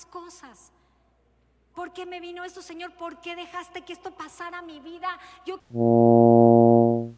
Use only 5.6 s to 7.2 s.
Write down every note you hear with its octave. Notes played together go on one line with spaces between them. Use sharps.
A#2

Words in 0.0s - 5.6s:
cosas. ¿Por qué me vino esto, Señor? ¿Por qué dejaste que esto pasara a mi vida? Yo